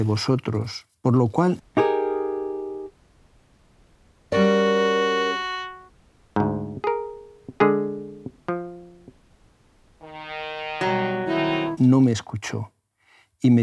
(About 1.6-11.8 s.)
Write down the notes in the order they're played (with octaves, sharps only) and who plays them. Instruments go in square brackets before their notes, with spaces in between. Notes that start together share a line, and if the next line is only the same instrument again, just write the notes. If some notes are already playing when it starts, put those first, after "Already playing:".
[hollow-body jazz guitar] D#4 G4 G#4 A#4
[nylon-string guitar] G3 C#4 D5 [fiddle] F#4 [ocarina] A#4
[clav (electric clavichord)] D2 G#2
G#4 A#4
D3 G#3 G#4
F3
[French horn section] D#3
[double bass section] B2 G3 [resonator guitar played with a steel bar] F#3
[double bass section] D#3 [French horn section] A3 C4 D#4 [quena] E4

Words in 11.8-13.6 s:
no me escuchó. Y me